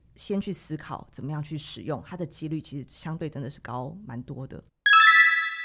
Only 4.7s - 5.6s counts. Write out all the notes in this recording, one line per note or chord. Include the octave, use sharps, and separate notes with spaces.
G#6
E6
A6
B6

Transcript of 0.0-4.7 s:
先去思考怎么样去使用，它的几率其实相对真的是高蛮多的。